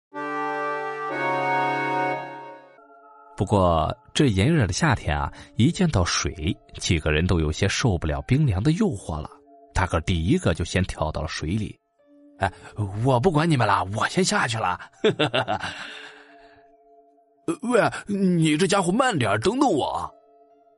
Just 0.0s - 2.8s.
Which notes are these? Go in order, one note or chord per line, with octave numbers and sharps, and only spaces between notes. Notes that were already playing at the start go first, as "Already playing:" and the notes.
D3 D4 G4
C#3 F3 D#4 F#4 C#5